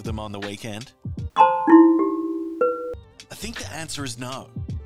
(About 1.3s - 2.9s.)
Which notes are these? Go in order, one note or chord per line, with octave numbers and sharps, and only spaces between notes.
C5 A5 A#5 C6 D#6
D#4 E4 C6
G4
B4